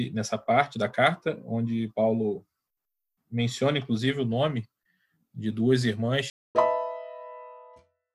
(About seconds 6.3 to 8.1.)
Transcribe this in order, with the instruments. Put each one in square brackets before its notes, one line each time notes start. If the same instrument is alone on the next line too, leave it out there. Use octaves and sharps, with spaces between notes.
[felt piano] B4 D#5 E5 A5 B5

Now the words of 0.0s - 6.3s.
nessa parte da carta, onde Paulo menciona inclusive o nome de duas irmãs